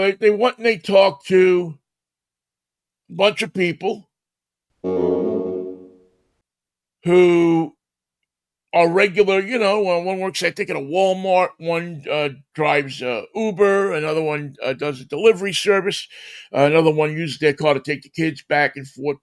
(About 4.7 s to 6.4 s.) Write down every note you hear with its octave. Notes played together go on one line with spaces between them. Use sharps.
F#2
F2
F#2
A2
F#2
F#2